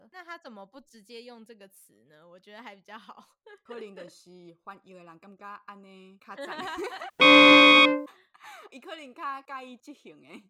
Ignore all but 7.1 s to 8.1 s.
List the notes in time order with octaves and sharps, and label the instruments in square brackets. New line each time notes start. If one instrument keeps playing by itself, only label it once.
[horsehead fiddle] D4 C5 [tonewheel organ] C#6 D#6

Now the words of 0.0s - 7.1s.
那他怎么不直接用这个词呢？我觉得还比较好。可能就是换一个人感觉安尼卡赞。